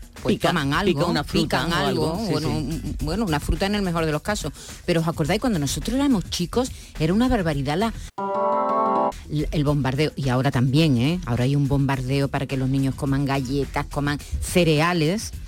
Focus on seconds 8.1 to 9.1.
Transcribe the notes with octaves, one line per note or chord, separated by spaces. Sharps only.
G3
A3
C4
A3
G3
E3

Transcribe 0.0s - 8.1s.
pues Pica- toman algo, pica una fruta pican algo, algo, sí, bueno, sí. un- bueno, una fruta en el mejor de los casos. Pero os acordáis cuando nosotros éramos chicos era una barbaridad la-